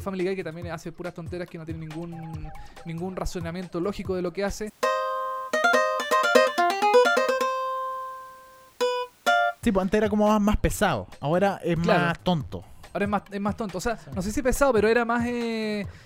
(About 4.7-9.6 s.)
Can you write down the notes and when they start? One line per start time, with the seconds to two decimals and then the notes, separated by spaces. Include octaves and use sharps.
4.83 C5 D#5
5.53 D#5
5.64 F5
5.73 C5 D#5
6.00 D5
6.11 C5 D#5
6.23 D5 F5
6.35 C5 D#5
6.47 D5
6.58 F4
6.70 G4
6.82 G#4
6.94 B4
7.05 D5 F5
7.17 C5 D#5
7.28 C5
7.41 C5
8.81 B4
9.26 D5 F5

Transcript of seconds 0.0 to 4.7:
Family Guy que también hace puras tonteras que no tiene ningún ningún razonamiento lógico de lo que hace.